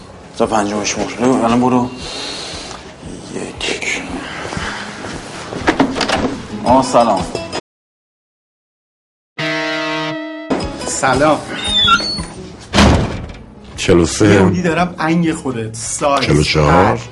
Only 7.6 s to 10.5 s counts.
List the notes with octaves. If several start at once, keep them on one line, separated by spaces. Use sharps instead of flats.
D#3 D#4 E5